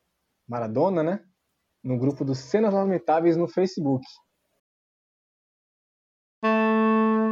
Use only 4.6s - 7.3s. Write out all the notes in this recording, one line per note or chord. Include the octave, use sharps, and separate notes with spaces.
A3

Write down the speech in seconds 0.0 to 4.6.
Maradona, né? No grupo dos Cenas Lamentáveis no Facebook.